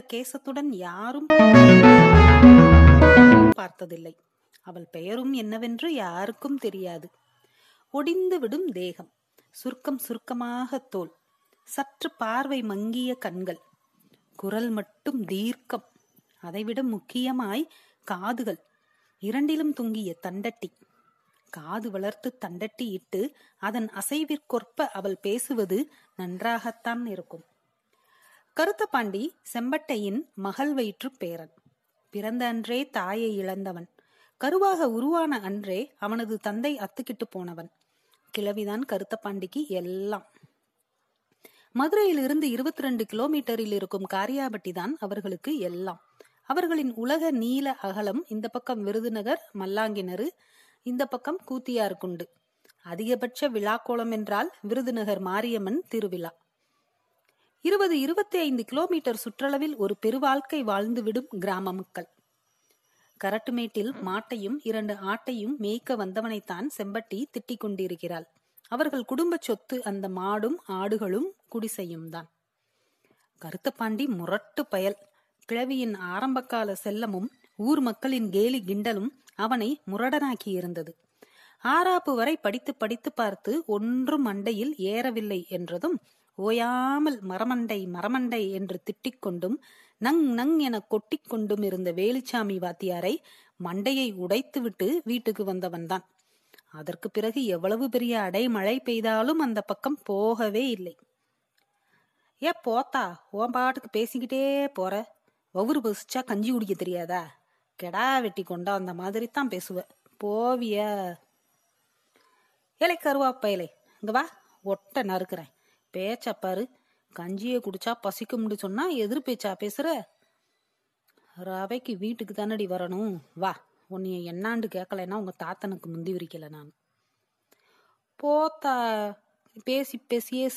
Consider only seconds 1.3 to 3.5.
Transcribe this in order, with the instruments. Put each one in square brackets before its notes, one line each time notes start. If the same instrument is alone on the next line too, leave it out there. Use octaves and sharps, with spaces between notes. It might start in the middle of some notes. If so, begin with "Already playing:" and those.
Already playing: [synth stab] D#4 [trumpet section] D#5
[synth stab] A3
[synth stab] B2 [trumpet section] C#5
[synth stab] F#3
[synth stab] B3 [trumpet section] A4
[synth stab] E3
[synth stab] D#2 [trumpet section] G#4
[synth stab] C#3
[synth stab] B3 [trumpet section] C#5
[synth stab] E3
D#2
C#3
[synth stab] D#4 [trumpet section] B4
[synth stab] B3
A2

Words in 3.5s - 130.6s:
பார்த்ததில்லை. அவள் பெயரும் என்னவென்று யாருக்கும் தெரியாது. ஒடிந்து விடும் தேகம் சுருக்கம் சுருக்கமாக தோல் சற்று பார்வை மங்கிய கண்கள் குரல் மட்டும் தீர்க்கம் அதைவிட முக்கியமாய் காதுகள் இரண்டிலும் தொங்கிய தண்டட்டி. காது வளர்த்து தண்டட்டி இட்டு அதன் அசைவிற்கொற்ப அவள் பேசுவது நன்றாகத்தான் இருக்கும். கருத்தபாண்டி செம்பட்டையின் மகள் வயிற்று பேரன். பிறந்த அன்றே தாயை இழந்தவன். கருவாக உருவான அன்றே அவனது தந்தை அத்துக்கிட்டு போனவன். கிழவிதான் கருத்தபாண்டிக்கு எல்லாம். மதுரையில் இருந்து இருபத்தி ரெண்டு கிலோமீட்டரில் இருக்கும் காரியாபட்டி தான் அவர்களுக்கு எல்லாம். அவர்களின் உலக நீல அகலம் இந்த பக்கம் விருதுநகர் மல்லாங்கிணறு இந்த பக்கம் கூத்தியாருக்குண்டு அதிகபட்ச விழாக்கோலம் என்றால் விருதுநகர் மாரியம்மன் திருவிழா. இருபது இருபத்தி ஐந்து கிலோமீட்டர் சுற்றளவில் ஒரு பெருவாழ்க்கை வாழ்ந்துவிடும் கிராம மக்கள் கரட்டுமேட்டில் மாட்டையும் இரண்டு ஆட்டையும் மேய்க்க வந்தவனைத்தான் செம்பட்டி திட்டிக் கொண்டிருக்கிறாள் அவர்கள் குடும்ப சொத்து அந்த மாடும் ஆடுகளும் குடிசையும் தான் கருத்தப்பாண்டி முரட்டு பயல். கிழவியின் ஆரம்பகால செல்லமும் ஊர் மக்களின் கேலி கிண்டலும் அவனை முரடனாக்கி இருந்தது ஆறாப்பு வரை படித்து படித்து பார்த்து ஒன்றும் மண்டையில் ஏறவில்லை என்றதும் ஓயாமல் மரமண்டை மரமண்டை என்று திட்டிக் கொண்டும் நங் நங் என கொட்டிக் கொண்டும் இருந்த வேலுச்சாமி வாத்தியாரை மண்டையை உடைத்துவிட்டு வீட்டுக்கு வந்தவன்தான். அதற்கு பிறகு எவ்வளவு பெரிய அடைமழை பெய்தாலும் அந்த பக்கம் போகவே இல்லை. ஏ போத்தா உன் பாட்டுக்கு பேசிக்கிட்டே போற. ஒவ்வொரு பசிச்சா கஞ்சி குடிக்க தெரியாதா? கெடா வெட்டி கொண்டா அந்த மாதிரி தான் பேசுவ. போவிய. இலை கருவாப்பையலை இங்க வா ஒட்ட நறுக்கிறேன். பேச்சா பாரு. கஞ்சியை குடிச்சா பசிக்கும்னு சொன்னா எதிர் பேச்சா பேசுற? ரவைக்கு வீட்டுக்கு தானடி வரணும். வா உன்னைய என்னாண்டு கேட்கலைன்னா உங்க தாத்தனுக்கு முந்தி விரிக்கல நான். போத்தா பேசி பேசியே